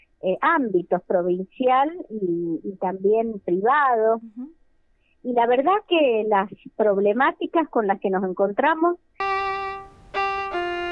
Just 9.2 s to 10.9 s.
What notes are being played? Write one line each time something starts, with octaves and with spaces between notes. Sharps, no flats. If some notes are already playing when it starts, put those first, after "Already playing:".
Already playing: G4
G4
F4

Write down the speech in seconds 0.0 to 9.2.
eh, ámbitos, provincial y, también privado. Y la verdad que las problemáticas con las que nos encontramos,